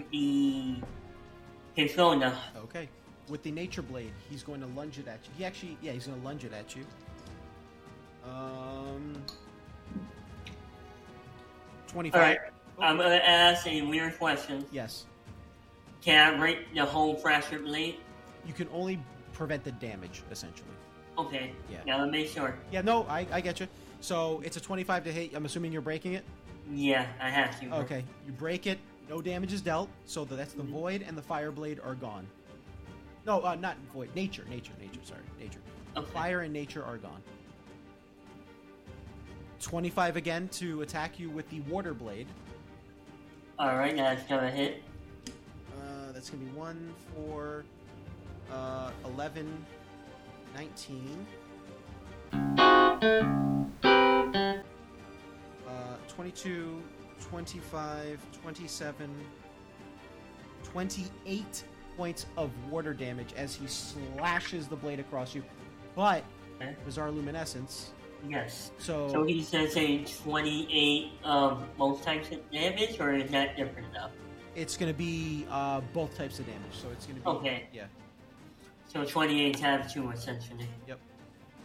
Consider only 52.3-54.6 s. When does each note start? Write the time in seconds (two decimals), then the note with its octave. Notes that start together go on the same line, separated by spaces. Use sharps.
52.33 C#2
52.58 C4 D#4 F4 F#4 G#4
53.02 A3
53.21 C#2
53.84 C4 G4 A#4 B4
54.34 G3